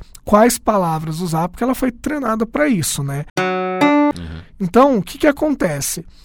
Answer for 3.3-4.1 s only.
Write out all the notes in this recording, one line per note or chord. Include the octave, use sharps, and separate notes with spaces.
F#3
D4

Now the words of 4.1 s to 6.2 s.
Uhum. Então, o que, que acontece?